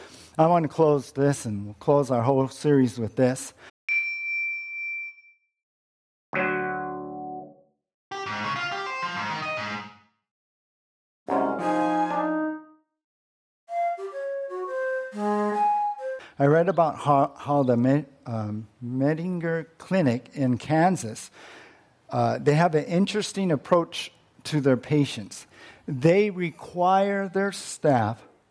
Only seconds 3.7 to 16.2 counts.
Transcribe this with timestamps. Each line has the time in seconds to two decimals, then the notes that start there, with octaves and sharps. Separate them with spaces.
3.89 D7
6.33 D2 F#3
8.12 G4
8.26 G#2
8.44 C#3
8.56 F4
8.72 G4
8.86 C5
9.02 F3
9.16 G#2
9.30 D#3
9.42 D#5
9.57 G#2
11.29 C2 F#2 G#3 C#4
11.59 F3 D#4 G#5
12.10 D4 D#4
13.69 F5
13.98 G4
14.12 C#5
14.49 F#4
14.67 C5
15.13 G#3
15.54 G#5
15.99 C5